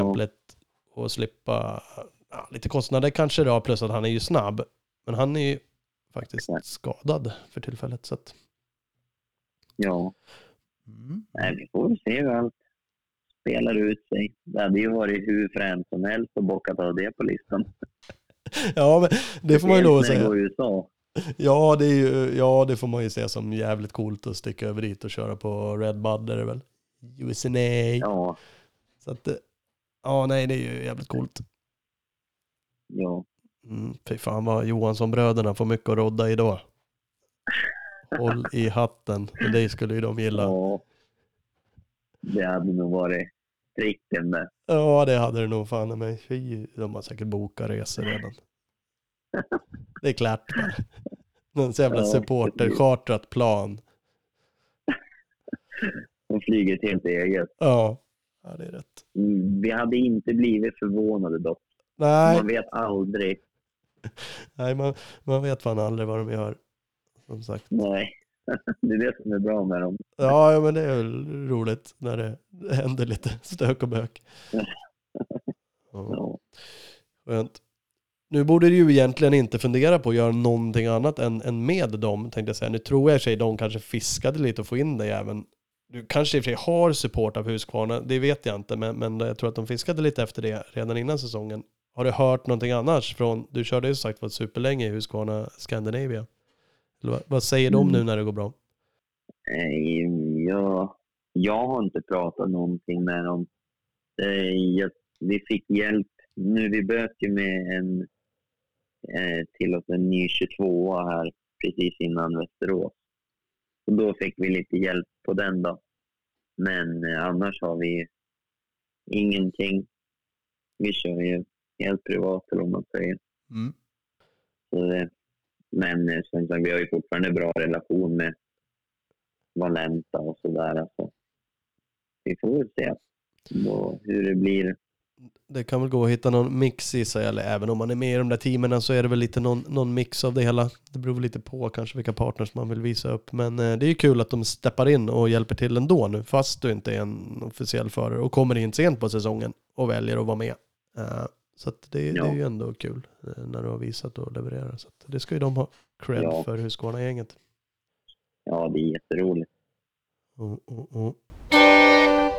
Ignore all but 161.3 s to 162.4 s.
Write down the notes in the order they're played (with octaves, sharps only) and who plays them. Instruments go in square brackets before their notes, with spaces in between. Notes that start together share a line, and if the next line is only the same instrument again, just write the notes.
[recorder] D4 [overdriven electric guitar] D#4 [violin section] G4 C5 D5 [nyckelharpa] B4 G5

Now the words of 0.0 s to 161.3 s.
lämpligt att slippa ja, lite kostnader kanske då. Plus att han är ju snabb. Men han är ju faktiskt Exakt. skadad för tillfället. Så att, Ja, Mm. nej, vi får se hur allt spelar ut sig. Det hade ju varit hur fränt som helst att bockat av det på listan. Ja, men det får man ju lov att säga. USA. Ja det, är ju, ja, det får man ju se som jävligt coolt att sticka över dit och köra på Red Bud är det väl? USNA. Ja, Så att, eh, ja nej det är ju jävligt coolt. ja. Mm, fy fan vad Johansson-bröderna får mycket att rodda i då. Håll i hatten, men det skulle ju de gilla. ja. Det hade nog varit pricken med. Ja det hade det nog fan med. Fy, de har säkert bokat resor redan. Det är klart. Någon jävla Ja, supporter-chartrat plan. De flyger ett helt eget. Ja. Ja, det är rätt. Vi hade inte blivit förvånade dock. Nej, Man vet aldrig. nej man, man vet fan aldrig vad de gör. Som sagt. Nej. Det är det som är bra med dem. Ja, ja men det är väl roligt när det händer lite stök och bök. Ja, skönt. Nu borde du ju egentligen inte fundera på att göra någonting annat än, än med dem, tänkte jag säga. Nu tror jag i sig de kanske fiskade lite och få in dig även. Du kanske i och för sig har support av Husqvarna, det vet jag inte, men, men jag tror att de fiskade lite efter det redan innan säsongen. Har du hört någonting annars från, du körde ju som sagt var superlänge i Husqvarna Scandinavia. Eller vad, säger de nu Mm. när det går bra? Jag, jag har inte pratat någonting med dem. Eh, jag- Vi fick hjälp. Nu vi böt ju med en eh, till oss en ny 22 här precis innan Västerås. Och då fick vi lite hjälp på den då. Men eh, annars har vi ingenting. Vi kör ju helt privat eller vad man säger. Mm. Så det, men eh, som sagt, vi har ju fortfarande bra relation med Valenta och sådär. Alltså. Vi får väl se då, hur det blir. Det kan väl gå att hitta någon mix i sig, eller även om man är med i de där teamen så är det väl lite någon, någon mix av det hela. Det beror väl lite på kanske vilka partners man vill visa upp. Men eh, det är ju kul att de steppar in och hjälper till ändå nu, fast du inte är en officiell förare och kommer in sent på säsongen och väljer att vara med. Eh, så det, det är Ja. ju ändå kul eh, när du har visat och levererat. Så att det ska ju de ha cred Ja. för Husqvarna-gänget. Ja, det är jätteroligt. Oh, oh, oh.